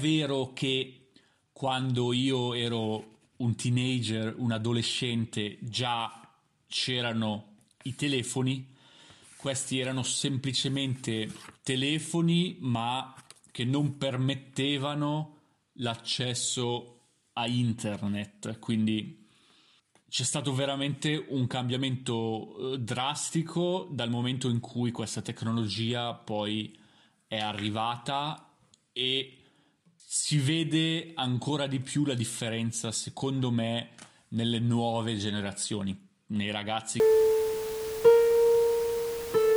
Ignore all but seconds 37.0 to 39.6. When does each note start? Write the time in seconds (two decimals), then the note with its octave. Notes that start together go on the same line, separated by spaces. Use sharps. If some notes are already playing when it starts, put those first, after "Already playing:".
Already playing: A4
38.04 A#4
39.34 A4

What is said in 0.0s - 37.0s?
vero che quando io ero un teenager, un adolescente, già c'erano i telefoni, questi erano semplicemente telefoni ma che non permettevano l'accesso a internet, quindi c'è stato veramente un cambiamento eh, drastico dal momento in cui questa tecnologia poi è arrivata e si vede ancora di più la differenza, secondo me, nelle nuove generazioni, nei ragazzi